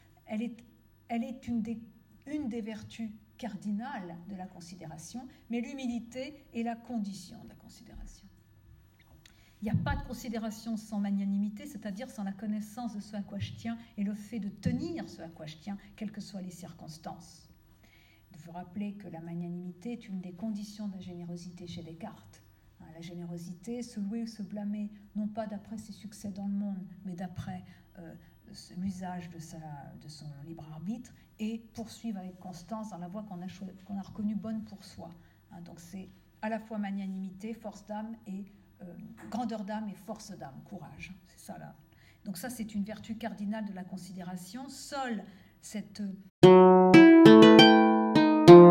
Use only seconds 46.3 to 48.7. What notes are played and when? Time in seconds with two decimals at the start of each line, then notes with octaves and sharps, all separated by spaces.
46.43 F#3
46.94 E4
47.26 A3
47.42 B4
47.59 G5
48.15 D#4
48.48 F3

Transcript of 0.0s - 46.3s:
Elle est, elle est une, des, une des vertus cardinales de la considération, mais l'humilité est la condition de la considération. Il n'y a pas de considération sans magnanimité, c'est-à-dire sans la connaissance de ce à quoi je tiens et le fait de tenir ce à quoi je tiens, quelles que soient les circonstances. Il faut rappeler que la magnanimité est une des conditions de la générosité chez Descartes. Hein, la générosité, se louer ou se blâmer, non pas d'après ses succès dans le monde, mais d'après euh, l'usage de, de, son libre arbitre, et poursuivre avec constance dans la voie qu'on a, a reconnue bonne pour soi. Hein, donc c'est à la fois magnanimité, force d'âme et grandeur d'âme et force d'âme, courage. C'est ça là. Donc ça, c'est une vertu cardinale de la considération. Seule cette